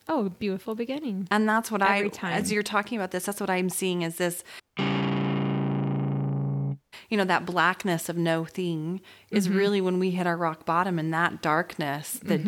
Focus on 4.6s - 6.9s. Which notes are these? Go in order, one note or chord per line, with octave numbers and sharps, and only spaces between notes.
C#3 G3